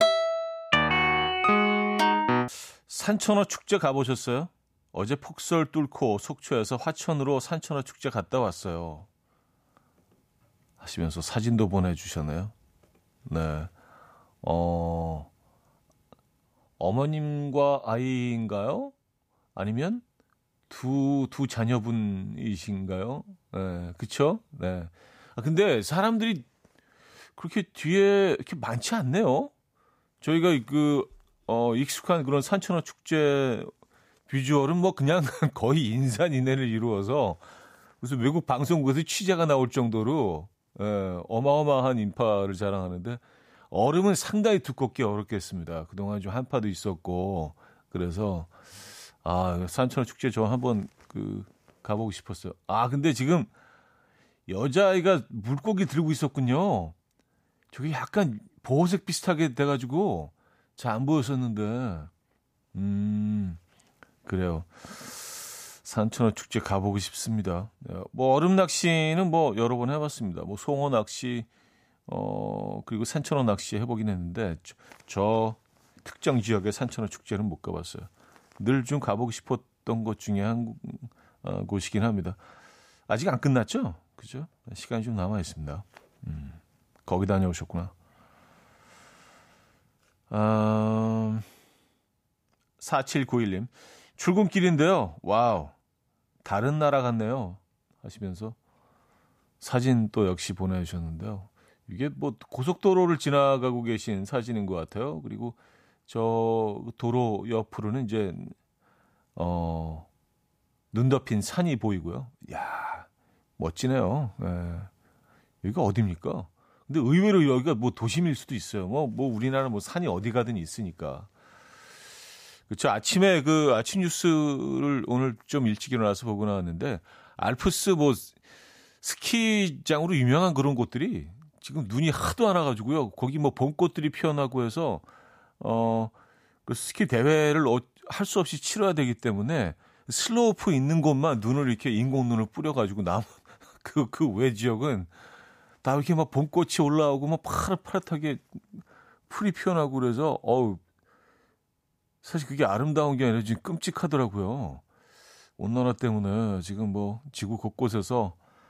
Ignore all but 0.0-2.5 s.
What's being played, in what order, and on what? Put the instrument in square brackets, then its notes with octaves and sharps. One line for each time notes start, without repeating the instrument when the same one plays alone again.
[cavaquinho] E5
[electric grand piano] D#2 [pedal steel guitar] D5
[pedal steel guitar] F#4
[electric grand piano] G#3 D#6
[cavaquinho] D#4
[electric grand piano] B2